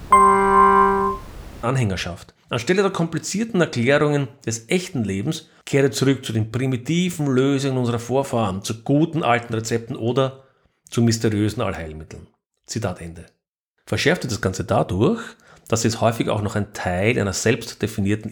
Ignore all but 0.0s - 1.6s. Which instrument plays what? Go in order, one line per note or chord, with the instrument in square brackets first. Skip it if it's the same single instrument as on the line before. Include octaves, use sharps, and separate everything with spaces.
[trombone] G3 [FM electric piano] C6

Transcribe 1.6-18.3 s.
Anhängerschaft. Anstelle der komplizierten Erklärungen des echten Lebens, kehre zurück zu den primitiven Lösungen unserer Vorfahren, zu guten alten Rezepten oder zu mysteriösen Allheilmitteln. Zitat Ende. Verschärfte das Ganze dadurch, dass es häufig auch noch ein Teil einer selbst definierten